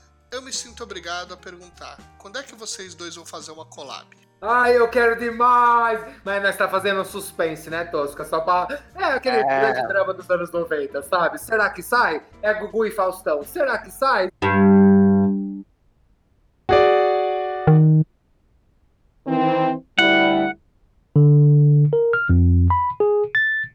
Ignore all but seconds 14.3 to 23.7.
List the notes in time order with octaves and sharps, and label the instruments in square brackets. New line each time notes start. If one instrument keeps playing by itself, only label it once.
[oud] G2
[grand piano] F#4 G#4 D5
[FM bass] D#3
[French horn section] D#3 E3 C4
[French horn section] D2 G3 E4 [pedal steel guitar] F#5
[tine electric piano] D3
A#4
F6
F2
B5
G#4
A6